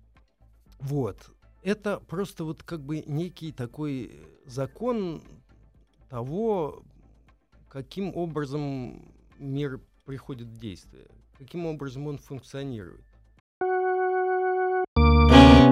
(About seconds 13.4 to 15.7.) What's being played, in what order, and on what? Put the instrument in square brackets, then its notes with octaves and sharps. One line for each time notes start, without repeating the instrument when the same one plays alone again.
[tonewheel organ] F#4
D2 A#3 D6
[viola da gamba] C3 B3 C#4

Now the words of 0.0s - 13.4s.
вот. Это просто вот как бы некий такой закон того, каким образом мир приходит в действие, каким образом он функционирует.